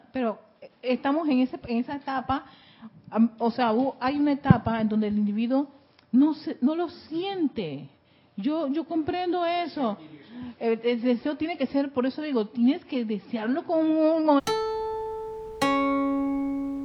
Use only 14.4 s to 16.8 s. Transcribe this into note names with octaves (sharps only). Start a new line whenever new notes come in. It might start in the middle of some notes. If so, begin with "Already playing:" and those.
A4
C#4